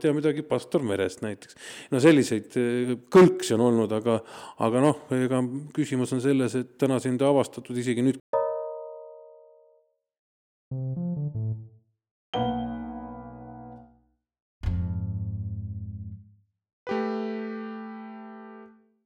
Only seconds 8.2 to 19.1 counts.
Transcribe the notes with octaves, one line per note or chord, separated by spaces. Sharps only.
A#4 C#5 D#5 A#5 B5 D#6
C3
F3
D3
A2
B1 A#3 B4 F#5 G7
F2 G#2
A3 G4 B4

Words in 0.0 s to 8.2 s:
tea midagi pastor Merest näiteks. no selliseid kõlksi on olnud, aga, aga noh, ega küsimus on selles, et täna sind avastatud isegi nüüd,